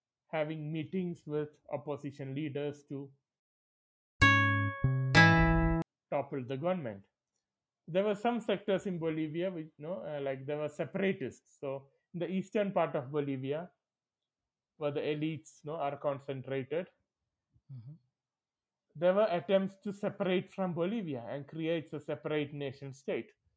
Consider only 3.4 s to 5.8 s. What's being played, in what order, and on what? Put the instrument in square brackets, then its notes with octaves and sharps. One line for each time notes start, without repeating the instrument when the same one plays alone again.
[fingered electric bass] G#2 C#4 [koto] C#5
[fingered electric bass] C3
[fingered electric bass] G#2 [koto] E3 E4
[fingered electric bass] D#1 G#1